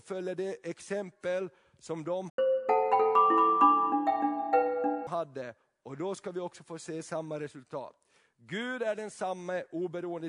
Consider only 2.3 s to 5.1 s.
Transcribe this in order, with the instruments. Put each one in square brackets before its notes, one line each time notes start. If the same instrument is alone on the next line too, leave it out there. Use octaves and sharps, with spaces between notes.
[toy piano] C5
A4 F#5 A5
G5 B5
A4
B5 D6
E4
B5 D6
D4 B5 D6
D4
E5 G5
D4
B4 E5 G5
D4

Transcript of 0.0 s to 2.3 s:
följa det exempel som de